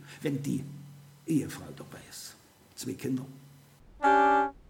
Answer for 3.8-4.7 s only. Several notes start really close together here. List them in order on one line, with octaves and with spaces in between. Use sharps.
D4 C#4 G4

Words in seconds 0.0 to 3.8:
wenn die Ehefrau dabei ist? Zwei Kinder.